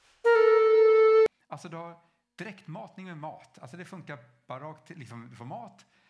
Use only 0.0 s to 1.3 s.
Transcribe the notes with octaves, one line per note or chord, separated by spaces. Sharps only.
A#4
A4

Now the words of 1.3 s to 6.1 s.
Alltså du har direktmatning med mat, alltså det funkar bara rakt, liksom, du får mat.